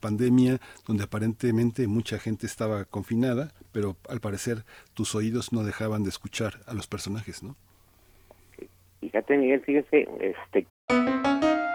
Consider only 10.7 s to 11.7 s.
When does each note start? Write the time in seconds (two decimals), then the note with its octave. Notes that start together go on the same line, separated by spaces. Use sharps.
10.90 B3 E5
11.07 C4
11.24 C#4
11.42 D#4 F5